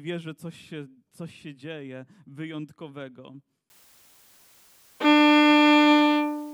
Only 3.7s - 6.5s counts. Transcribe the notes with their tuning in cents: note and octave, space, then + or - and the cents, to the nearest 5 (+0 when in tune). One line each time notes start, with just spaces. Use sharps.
D4 +25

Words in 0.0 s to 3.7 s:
wie, że coś się, coś się dzieje wyjątkowego